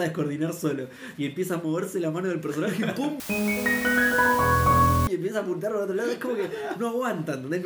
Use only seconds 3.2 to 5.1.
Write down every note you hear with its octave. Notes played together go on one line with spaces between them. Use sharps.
G#3 D#7
C#7
B3
A#6
B3 F#6
G#6
B3 F#6
B5
A#5
E1 C#6
E1 C#6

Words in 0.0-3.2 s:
a descoordinar solo. Y empieza a moverse la mano del personaje, ¡pum!